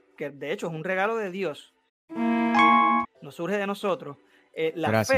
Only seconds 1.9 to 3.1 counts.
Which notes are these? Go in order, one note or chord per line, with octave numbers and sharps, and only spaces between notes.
A#3 E4
G#5 C6 C#6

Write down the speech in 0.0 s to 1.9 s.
que de hecho es un regalo de Dios,